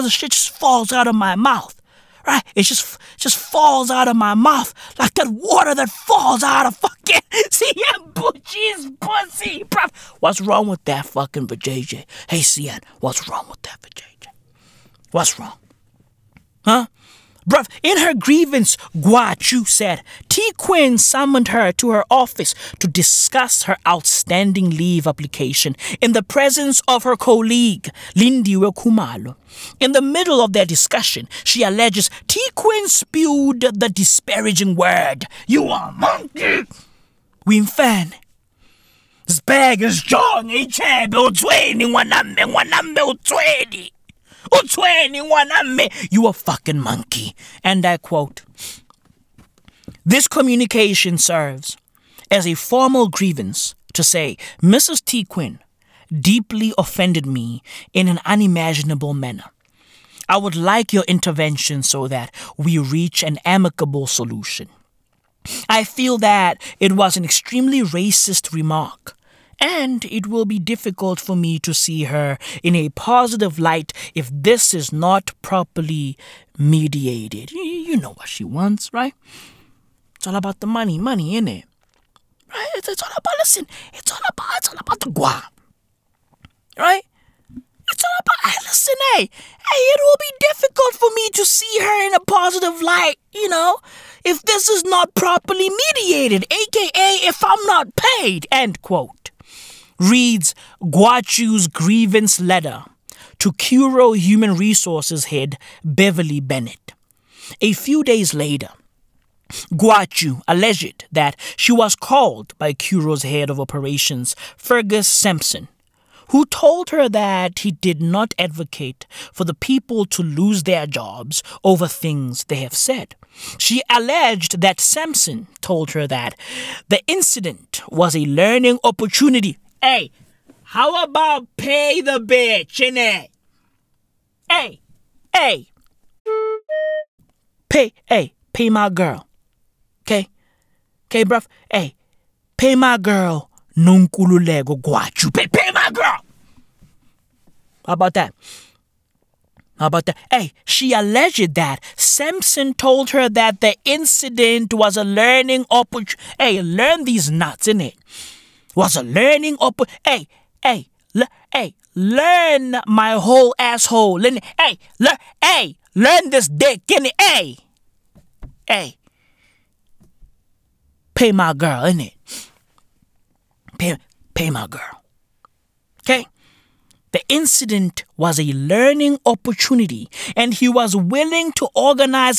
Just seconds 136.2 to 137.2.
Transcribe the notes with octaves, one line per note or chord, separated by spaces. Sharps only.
A4
D#5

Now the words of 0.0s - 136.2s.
the shit just falls out of my mouth, right? It just just falls out of my mouth like that water that falls out of fucking Cyan Boujee's pussy, bruv. What's wrong with that fucking for JJ? Hey, CN, what's wrong with that for JJ? What's wrong? Huh? Bruv, in her grievance, Gwachu said Tiquin summoned her to her office to discuss her outstanding leave application in the presence of her colleague, Lindiwe Kumalo. In the middle of their discussion, she alleges T. Quinn spewed the disparaging word, You are monkey! Winfan. This bag is utweni. Utweni ngwanambe. You a fucking monkey. And I quote This communication serves as a formal grievance to say Mrs. Tiquin deeply offended me in an unimaginable manner. I would like your intervention so that we reach an amicable solution. I feel that it was an extremely racist remark, and it will be difficult for me to see her in a positive light if this is not properly mediated. You, know what she wants, right? It's all about the money, money, innit? Right? It's, it's all about, listen, it's all about, it's all about the guap. Right? It's all about, hey, listen, hey, hey, it will be difficult for me to see her in a positive light, you know, if this is not properly mediated, aka if I'm not paid, end quote. Reads Gwachu's grievance letter to Curro Human Resources head Beverly Bennett. A few days later, Gwachu alleged that she was called by Curro's head of operations, Fergus Sampson, who told her that he did not advocate for the people to lose their jobs over things they have said. She alleged that Sampson told her that the incident was a learning opportunity. Hey, how about pay the bitch, innit? Hey, hey,